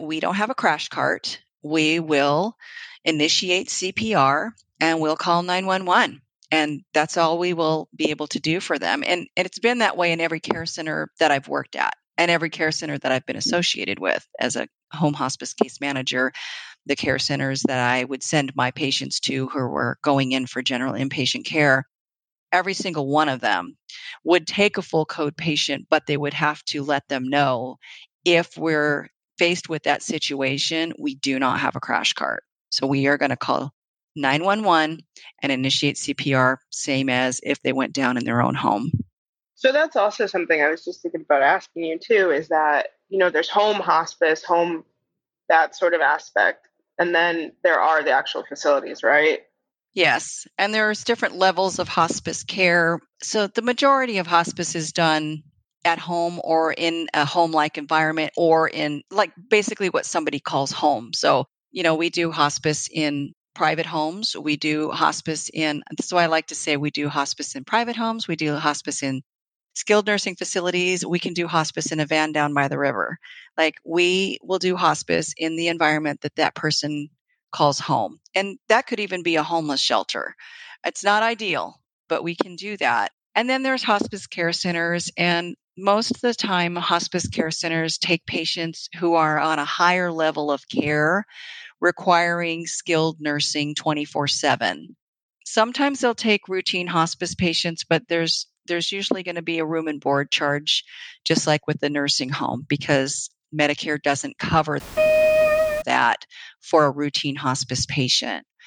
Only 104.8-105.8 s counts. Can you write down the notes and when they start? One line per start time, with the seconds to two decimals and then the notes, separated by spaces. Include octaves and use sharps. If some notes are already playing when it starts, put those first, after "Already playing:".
104.97 D#5